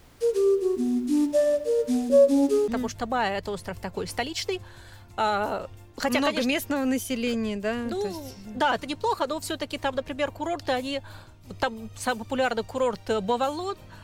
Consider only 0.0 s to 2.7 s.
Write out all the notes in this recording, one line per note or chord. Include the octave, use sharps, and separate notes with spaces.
A#4
G4
F#4
B3
D4
D5
A#4
B3
C#5
C#4
G#4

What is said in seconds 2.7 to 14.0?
потому что Бая– это остров такой столичный. а, Хотя, Много конечно, местного населения, да? ну, есть- да, это неплохо, но все-таки там, например, курорты, они... Там самый популярный курорт э, Бовалон,